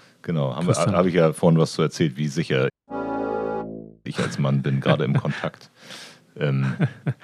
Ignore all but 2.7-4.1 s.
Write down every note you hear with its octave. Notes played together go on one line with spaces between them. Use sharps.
A1 G3 B3 C#4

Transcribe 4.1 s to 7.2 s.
ich als Mann bin, gerade im Kontakt. Ähm,